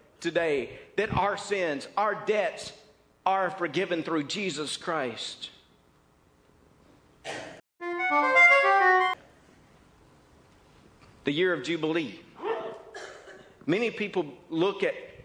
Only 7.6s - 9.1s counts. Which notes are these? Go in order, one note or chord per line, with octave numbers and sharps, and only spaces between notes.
F4
F#5
D4
C5
F5
C#5
G4
F#4
C6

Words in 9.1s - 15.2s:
The year of Jubilee. Many people look at